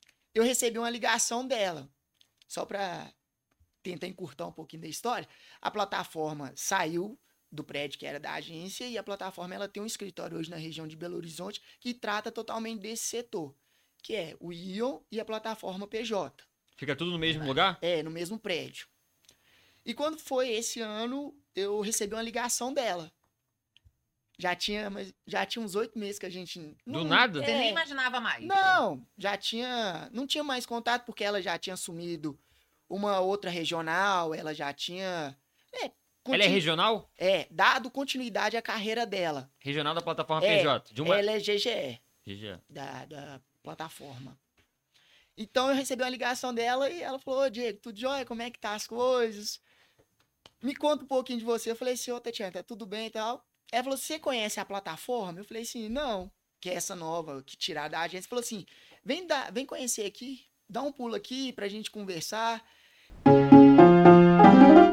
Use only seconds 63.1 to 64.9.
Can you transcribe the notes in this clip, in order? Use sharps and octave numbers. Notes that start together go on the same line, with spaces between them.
C#3 C#4
C#3 C#4
F3 F4
F3 F4
G#4
G3 G4
C4
C#4
D#4
F4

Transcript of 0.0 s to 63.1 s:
eu recebi uma ligação dela, só para tentar encurtar um pouquinho da história. A plataforma saiu do prédio que era da agência e a plataforma ela tem um escritório hoje na região de Belo Horizonte que trata totalmente desse setor, que é o Ion e a plataforma PJ. Fica tudo no mesmo lugar? É, no mesmo prédio. E quando foi esse ano, eu recebi uma ligação dela. Já tinha, mas já tinha uns oito meses que a gente. Do nada? Você É, nem imaginava mais. Não, já tinha. Não tinha mais contato porque ela já tinha assumido uma outra regional, ela já tinha. É, Ela é continu- regional? é, dado continuidade à carreira dela. Regional da plataforma É, PJ. De uma... Ela é GGE. GG. da, da plataforma. Então eu recebi uma ligação dela e ela falou, ô Diego, tudo jóia? Como é que tá as coisas? Me conta um pouquinho de você. Eu falei assim, ô Tatiana, tá tudo bem e tal? Ela falou, você conhece a plataforma? Eu falei assim, não, que é essa nova que tirar da agência. Falou assim, vem, dar, vem conhecer aqui, dá um pulo aqui pra gente conversar.